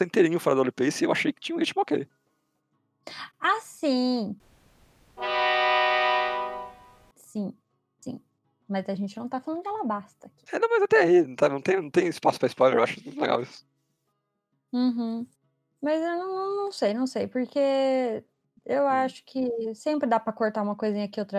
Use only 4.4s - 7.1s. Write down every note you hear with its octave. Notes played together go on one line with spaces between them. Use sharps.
G3 B3 F#4 D#5